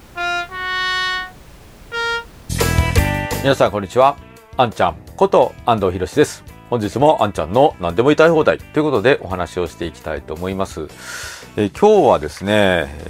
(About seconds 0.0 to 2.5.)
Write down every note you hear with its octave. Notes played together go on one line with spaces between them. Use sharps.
F4
F#4
A#4